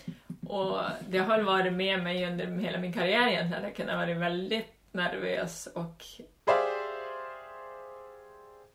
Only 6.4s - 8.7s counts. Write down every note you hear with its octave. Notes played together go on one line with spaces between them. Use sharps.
G4 G#4 C5 D5 E5 F5